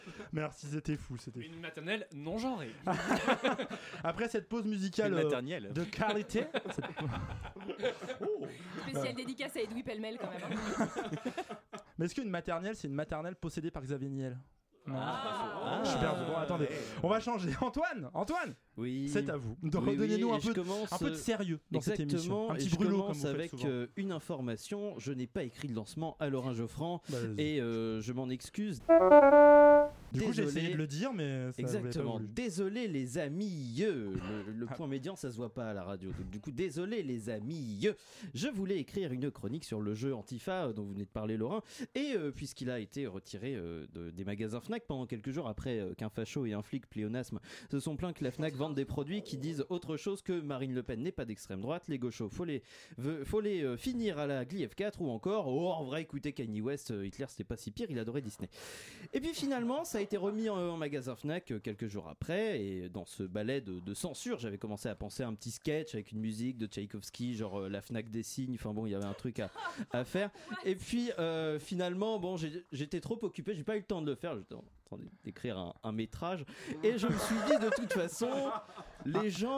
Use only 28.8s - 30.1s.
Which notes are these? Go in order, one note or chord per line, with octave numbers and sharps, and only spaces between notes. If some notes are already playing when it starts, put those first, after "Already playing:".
E4
F#3
D4
C#4
D4